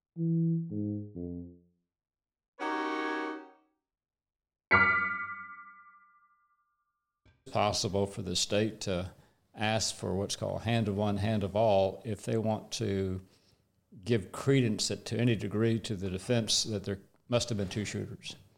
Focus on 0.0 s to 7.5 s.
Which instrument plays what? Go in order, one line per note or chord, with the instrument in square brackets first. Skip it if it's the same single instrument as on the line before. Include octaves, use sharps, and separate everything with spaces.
[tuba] E3
G#2
F2
[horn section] C#4 D#4 F#4 G4 A#4 C#5
[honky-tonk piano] D6 F6 B6 C#7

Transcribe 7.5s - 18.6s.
possible for the state to ask for what's called hand of one, hand of all, if they want to give credence to any degree to the defense that there must have been two shooters.